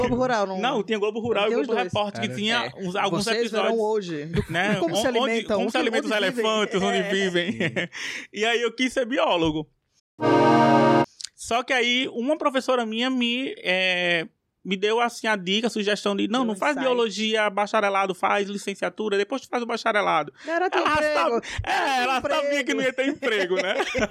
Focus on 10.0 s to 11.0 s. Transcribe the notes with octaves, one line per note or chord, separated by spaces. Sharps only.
A#2 C#3 A#3 D#4